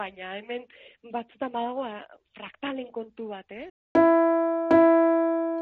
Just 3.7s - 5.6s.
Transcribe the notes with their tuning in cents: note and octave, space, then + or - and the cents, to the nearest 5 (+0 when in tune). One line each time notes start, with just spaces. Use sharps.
E4 +10
E4 +5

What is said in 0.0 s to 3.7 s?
Baina hemen batzutan badago eh, fraktalen kontu bat, ez?